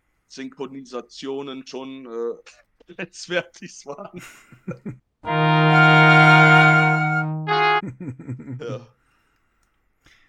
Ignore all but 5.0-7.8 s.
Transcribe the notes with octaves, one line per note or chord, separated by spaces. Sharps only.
D#3 D#4 F4 A#4
F#5 F6
F4 F#4 G#4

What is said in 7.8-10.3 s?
ja.